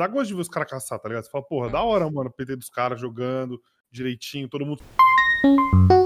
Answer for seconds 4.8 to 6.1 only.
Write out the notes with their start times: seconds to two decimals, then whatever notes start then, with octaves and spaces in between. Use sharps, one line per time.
4.99 C6
5.18 A#6
5.44 C#4
5.58 C6
5.73 F#2
5.90 F#4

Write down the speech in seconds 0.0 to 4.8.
dá gosto de ver os caras caçar, tá ligado? Você fala, porra, da hora, mano, PT dos caras jogando direitinho, todo mundo